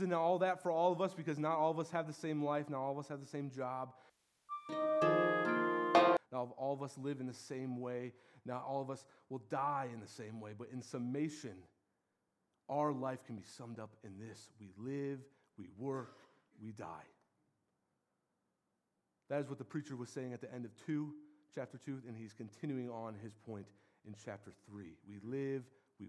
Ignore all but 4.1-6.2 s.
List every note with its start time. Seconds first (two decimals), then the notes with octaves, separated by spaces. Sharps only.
4.50 D6
4.69 D#4 D#5
5.01 D#3 F3 G#4 A4
5.45 A#3 F4 G5
5.95 F3 E4 A#4 F#5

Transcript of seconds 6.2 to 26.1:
not all of us live in the same way, not all of us will die in the same way. But in summation, our life can be summed up in this we live, we work, we die. That is what the preacher was saying at the end of 2, chapter 2, and he's continuing on his point in chapter 3. We live, we